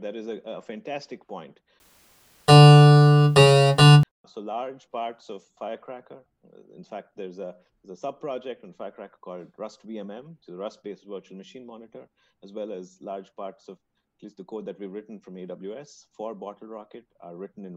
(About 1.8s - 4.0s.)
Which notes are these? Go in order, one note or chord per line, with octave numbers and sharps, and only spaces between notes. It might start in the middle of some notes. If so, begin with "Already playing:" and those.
D3
C#3
D3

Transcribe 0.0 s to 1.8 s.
That is a, a fantastic point.